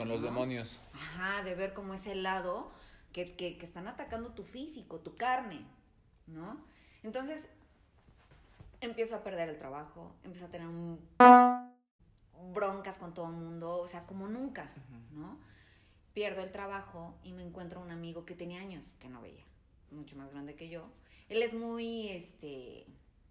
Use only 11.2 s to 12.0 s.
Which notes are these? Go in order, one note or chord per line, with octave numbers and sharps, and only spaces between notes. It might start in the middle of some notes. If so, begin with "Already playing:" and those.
Already playing: B3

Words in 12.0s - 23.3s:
broncas con todo el mundo, o sea, como nunca, ¿no? Pierdo el trabajo y me encuentro un amigo que tenía años que no veía, mucho más grande que yo. Él es muy, este,